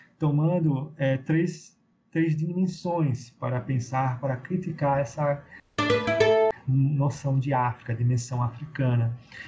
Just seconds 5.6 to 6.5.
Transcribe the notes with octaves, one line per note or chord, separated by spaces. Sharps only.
D4
B4
E4
A4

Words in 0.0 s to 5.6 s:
tomando é, três três dimensões para pensar, para criticar essa